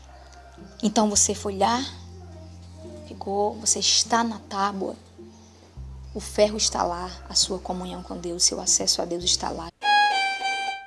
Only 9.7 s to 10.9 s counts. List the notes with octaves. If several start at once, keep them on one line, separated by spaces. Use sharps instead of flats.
G#5
G5
G5